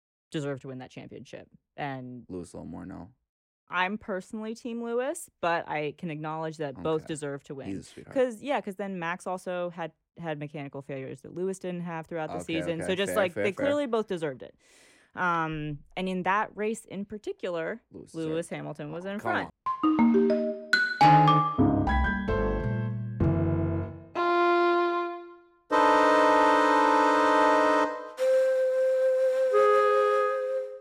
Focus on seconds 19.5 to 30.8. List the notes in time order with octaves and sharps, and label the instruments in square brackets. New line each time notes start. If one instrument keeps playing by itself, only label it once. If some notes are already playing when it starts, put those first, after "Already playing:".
[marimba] C6
D#4
A#3
G4
D#5
[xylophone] F#6
[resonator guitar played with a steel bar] D3 D#3 C5 [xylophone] G#5
[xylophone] D6
[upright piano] G1 C#2 G#2
[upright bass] C2 A3 [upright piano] G5 [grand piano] B5 G#6 B6
[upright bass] G3 A#3 [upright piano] G6
[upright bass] G1 E4 [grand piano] A3 A4 C5
[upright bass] A#2 G3
[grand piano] F#1 [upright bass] D3 C4 [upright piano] E3
[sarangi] F4
[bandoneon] D4 D#4 A4 B4 C5 D#5
[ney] C5
[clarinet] G#4